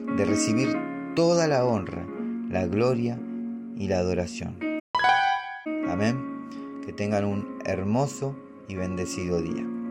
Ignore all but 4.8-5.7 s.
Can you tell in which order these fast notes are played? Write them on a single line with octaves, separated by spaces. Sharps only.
B5 G#6 F#5 G5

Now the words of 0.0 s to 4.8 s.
de recibir toda la honra, la gloria y la adoración.